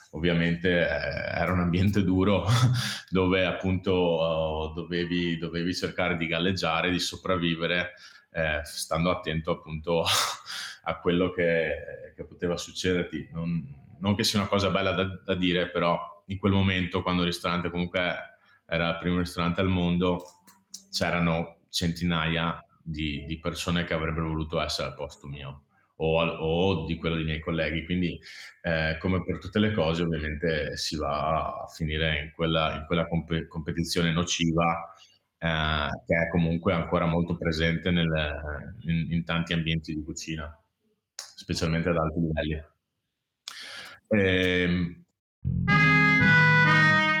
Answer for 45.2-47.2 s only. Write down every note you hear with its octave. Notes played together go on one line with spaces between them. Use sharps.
F1
D#3 G3 C4 G#4
A2 D#3 G3 B4
D#4